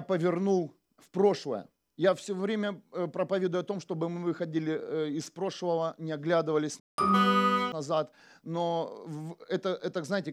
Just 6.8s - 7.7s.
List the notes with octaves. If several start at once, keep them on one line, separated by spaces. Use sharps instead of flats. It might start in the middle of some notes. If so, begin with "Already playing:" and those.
G3 D6 D#6
B3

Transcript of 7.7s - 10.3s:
назад, но это, это, знаете,